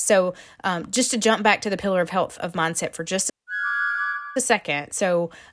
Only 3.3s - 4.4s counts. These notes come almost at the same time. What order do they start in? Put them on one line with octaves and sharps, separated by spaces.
F#6 G#6 F6 D6